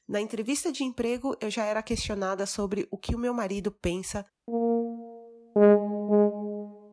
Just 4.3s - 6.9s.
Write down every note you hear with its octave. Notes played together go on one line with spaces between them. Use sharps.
A#3
G#3
G#3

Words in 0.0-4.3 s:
Na entrevista de emprego, eu já era questionada sobre o que o meu marido pensa